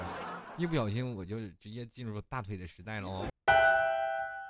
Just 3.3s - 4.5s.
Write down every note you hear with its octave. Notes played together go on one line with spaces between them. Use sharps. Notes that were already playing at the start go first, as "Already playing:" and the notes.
E5 G5 F#6